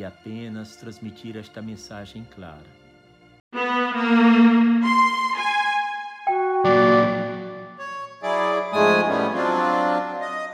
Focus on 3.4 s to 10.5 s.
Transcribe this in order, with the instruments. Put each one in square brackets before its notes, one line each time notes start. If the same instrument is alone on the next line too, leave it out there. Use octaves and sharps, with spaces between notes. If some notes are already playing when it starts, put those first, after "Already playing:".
[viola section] B3
A#3
C6
G#5
[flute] F#4 [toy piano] G5
[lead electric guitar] A#2 F#3 [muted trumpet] D5
[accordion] C#5
F#3 E4 G#4 D5
F2 G#2 G#3 A3 G#5 D#6
A2 G3 A3 B3 C#4
F#3 C4 D4 F4
D#5